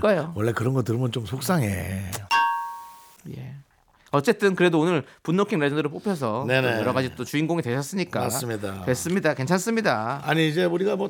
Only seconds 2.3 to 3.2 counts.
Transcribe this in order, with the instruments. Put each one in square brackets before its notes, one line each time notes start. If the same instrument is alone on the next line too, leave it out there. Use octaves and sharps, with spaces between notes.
[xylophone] A#5 C#6 G6 G#6